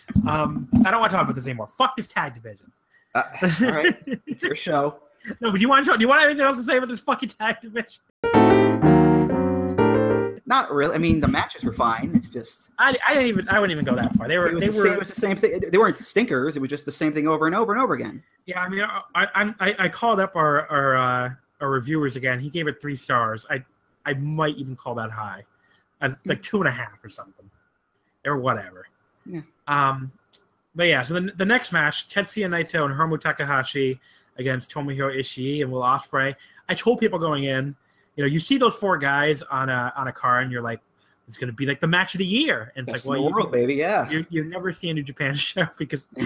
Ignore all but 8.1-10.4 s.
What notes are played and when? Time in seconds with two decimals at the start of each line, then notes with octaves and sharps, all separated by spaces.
8.24 A#4
8.34 A2 A3 C4 D#4 F#4 A4
8.50 G4
8.82 D#2 D#3 F#3 A#3
9.30 F#2 F#3 C4
9.78 A2 A3 D4 G4 A#4
9.94 A4 C5
10.10 G4 A#4